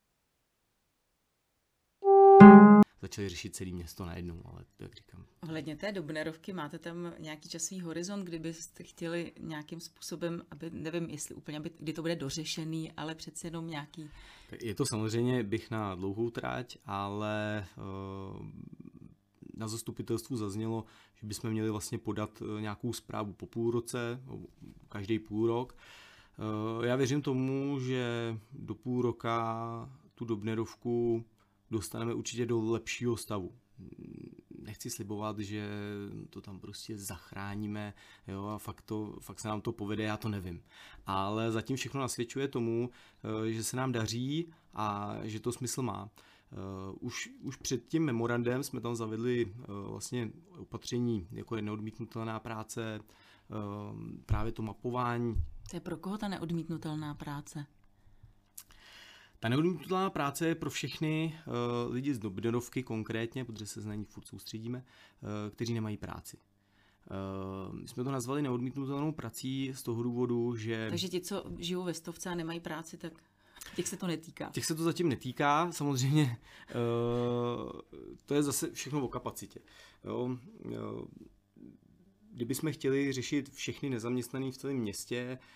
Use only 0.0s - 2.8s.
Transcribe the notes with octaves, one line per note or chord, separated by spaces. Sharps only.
G4
G#3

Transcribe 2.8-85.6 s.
začali řešit celé město najednou, ale to jak říkám. Ohledně té Dobnerovky, máte tam nějaký časový horizont, kdybyste chtěli nějakým způsobem, aby, nevím, jestli úplně, aby, kdy to bude dořešený, ale přeci jenom nějaký... Je to samozřejmě bych na dlouhou tráť, ale uh, na zastupitelstvu zaznělo, že bychom měli vlastně podat eh, nějakou zprávu po půl roce, každý půl rok, Eh, já věřím tomu, že do půl roka tu Dobnerovku dostaneme určitě do lepšího stavu. Nechci slibovat, že to tam prostě zachráníme jo, a fakt, to, fakt se nám to povede, já to nevím. Ale zatím všechno nasvědčuje tomu, eh, že se nám daří a že to smysl má. Eh, už, už před tím memorandem jsme tam zavedli vlastně opatření jako neodmítnutelná práce, právě to mapování to je pro koho ta neodmítnutelná práce? Ta neodmítnutelná práce je pro všechny uh, lidi z Dobdenovky konkrétně, protože se na ní furt soustředíme, uh, kteří nemají práci. Uh, my jsme to nazvali neodmítnutelnou prací z toho důvodu, že... Takže ti, co žijou ve stovce a nemají práci, tak těch se to netýká. Těch se to zatím netýká, samozřejmě uh, to je zase všechno o kapacitě. Jo? Uh, kdybychom chtěli řešit všechny nezaměstnané v celém městě,